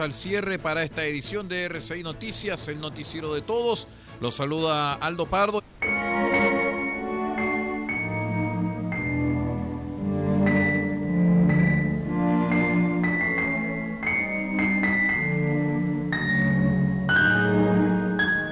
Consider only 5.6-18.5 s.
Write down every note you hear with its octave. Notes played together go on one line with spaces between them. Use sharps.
G#3 C#4 F4 A#4 C#7
C#7
A3 D4 F#4
C7
A2 F3 A#3 D#4 C#7
E2 B2 G#3 B3 D4 C7
F#2 D3 G3 A#3 D4
B6
D2 D3 F3 G#3
B6
A#2 F3 A#3 D4 F4
C7
E3 A3 C#4 B6
C7
C7
C7
G3 C4 D#4 C#7
C7
B6
D3 F3 A#3 D4 C7
D2 C#3 F#3 A#6
F#6
A2 F#3 A#3 D#4 G#4 G6
D#3 G#3 G#6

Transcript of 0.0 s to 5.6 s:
al cierre para esta edición de RCI Noticias, el noticiero de todos. Los saluda Aldo Pardo